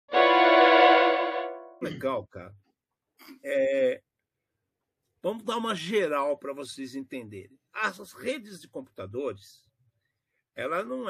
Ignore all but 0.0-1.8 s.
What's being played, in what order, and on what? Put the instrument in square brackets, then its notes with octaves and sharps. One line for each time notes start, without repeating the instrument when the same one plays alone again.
[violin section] E4 F4 B4 C#5 D5 F#5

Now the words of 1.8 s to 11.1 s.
legal, cara. É... Vamos dar uma geral para vocês entenderem. As redes de computadores ela não